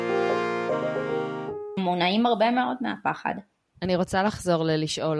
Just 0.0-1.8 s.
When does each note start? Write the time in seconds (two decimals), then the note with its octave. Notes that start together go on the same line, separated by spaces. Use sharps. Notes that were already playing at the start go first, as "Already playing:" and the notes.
Already playing: A#2 F3 A#3 F4
0.09 G4 A#4
0.29 G#4 C5
0.69 C3 D#3 A#3 C5 D#5
0.82 C5 D#5
0.95 G#4 C5
1.08 G4 A#4
1.48 G#4